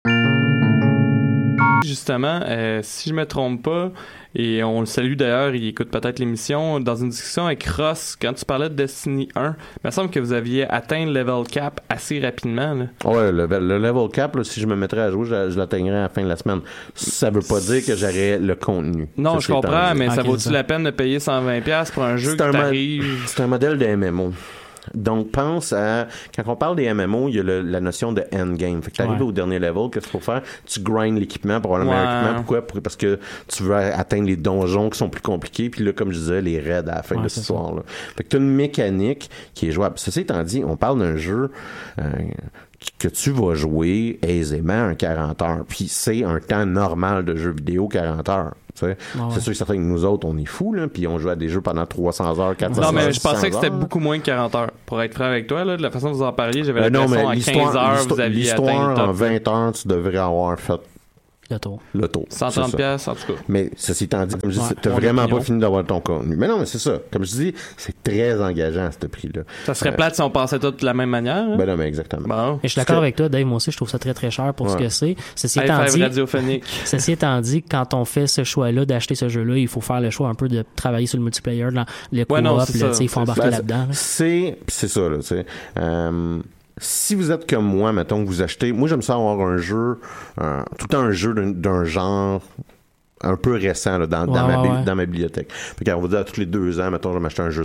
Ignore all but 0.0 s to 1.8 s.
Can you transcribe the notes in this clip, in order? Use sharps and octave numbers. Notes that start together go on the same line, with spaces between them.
A#2 A#3 F6 A6 D7 F7
C#3 C#4
D3
A2 A3
C#3 C#4
A#5 C#6 F6 C#7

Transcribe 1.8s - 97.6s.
justement. Euh, si je me trompe pas, et on le salue d'ailleurs, il écoute peut-être l'émission, dans une discussion avec Ross, quand tu parlais de Destiny 1, il me semble que vous aviez atteint le level cap assez rapidement. Là. Ouais, le, le level cap, là, si je me mettrais à jouer, je, je l'atteignerais à la fin de la semaine. Ça veut pas dire que j'aurais le contenu. Non, je comprends, mais ça vaut-tu la peine de payer 120$ pour un jeu qui t'arrive? C'est un modèle de MMO. Donc, pense à, quand on parle des MMO, il y a le- la notion de endgame. Fait que t'arrives Ouais. au dernier level, qu'est-ce qu'il faut faire? Tu grindes l'équipement pour avoir le Ouais. meilleur équipement. Pourquoi? Pour- parce que tu veux atteindre les donjons qui sont plus compliqués, puis là, comme je disais, les raids à la fin Ouais, de c'est cette histoire-là. Fait que t'as une mécanique qui est jouable. Ceci étant dit, on parle d'un jeu, euh, que tu vas jouer aisément un 40 heures. Puis c'est un temps normal de jeu vidéo 40 heures. Ouais, C'est sûr que certains de nous autres, on est fous, là, puis on joue à des jeux pendant 300 heures, 400 Non, heures. mais je pensais 600 que c'était beaucoup moins que 40 heures. Pour être franc avec toi, là, de la façon dont vous en parliez, j'avais Euh, non, l'impression mais à 15 l'histoire, heures, vous aviez atteint l'histoire en 20 heures, tu devrais avoir fait Le tour. le tour. 130 C'est ça. pièces en tout cas. Mais ceci étant dit, comme je dis, Ouais, t'as vraiment opinion. pas fini d'avoir ton contenu. Mais non, mais c'est ça. Comme je dis, c'est très engageant à ce prix-là. Ça serait plate si on pensait tout de la même manière. hein? Ben non, mais exactement. Bon. Et je suis d'accord avec toi, Dave. Moi aussi, je trouve ça très, très cher pour ce Ouais. que c'est. Ceci étant dit, radiophonique. Ceci étant dit, quand on fait ce choix-là d'acheter ce jeu-là, il faut faire le choix un peu de travailler sur le multiplayer, dans le co-op, non, c'est là, ça. tu sais, il faut embarquer là-dedans. là. C'est c'est ça là, tu sais. Euh, si vous êtes comme moi, mettons que vous achetez, moi j'aime ça avoir un jeu, tout un jeu d'un genre un peu récent là, dans, dans, Ouais, ma, ouais, bi- ouais. dans ma bibliothèque. Fait qu'on va dire à tous les deux ans, mettons, je vais m'acheter un jeu